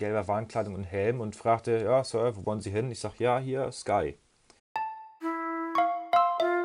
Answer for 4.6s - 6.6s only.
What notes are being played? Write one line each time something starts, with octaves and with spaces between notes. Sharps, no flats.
A5
E4
F5 C#6
F5 C6 E6
F4 E5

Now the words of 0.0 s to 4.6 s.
gelber Warnkleidung und Helm und fragte, ja, Sir, wo wollen Sie hin? Ich sag, ja, hier, Sky.